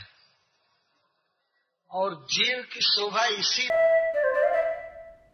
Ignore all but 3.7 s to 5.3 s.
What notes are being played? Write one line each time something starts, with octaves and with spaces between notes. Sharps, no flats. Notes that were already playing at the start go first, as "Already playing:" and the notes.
Already playing: E5
D5
C5
D5
F5
E5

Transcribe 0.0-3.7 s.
है। और जीव की शोभा इसी